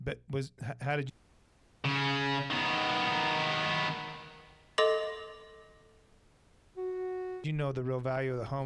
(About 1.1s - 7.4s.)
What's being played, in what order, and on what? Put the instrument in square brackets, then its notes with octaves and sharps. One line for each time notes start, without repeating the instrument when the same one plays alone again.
[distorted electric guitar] C#3 C#4
D#3 B3
[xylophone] A4 D#5 C6 D6 A#6 F7
[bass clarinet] F#4